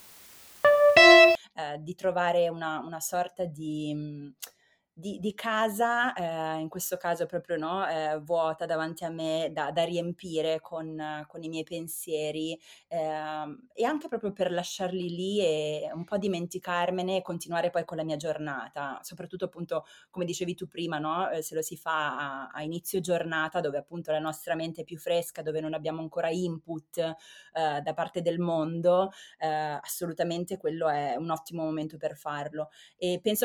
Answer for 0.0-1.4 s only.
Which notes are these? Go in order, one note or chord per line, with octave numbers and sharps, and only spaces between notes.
D5
F4 E5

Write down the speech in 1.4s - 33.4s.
eh, di trovare una, una sorta di... Mh, di, di casa, eh, in questo caso proprio no, eh, vuota davanti a me da, da riempire con, con, i miei pensieri eh, e anche proprio per lasciarli lì e un po' dimenticarmene e continuare poi con la mia giornata, soprattutto appunto come dicevi tu prima, no? Eh, se lo si fa a, a, inizio giornata dove appunto la nostra mente è più fresca, dove non abbiamo ancora input eh, da parte del mondo, eh, assolutamente quello è un ottimo momento per farlo e penso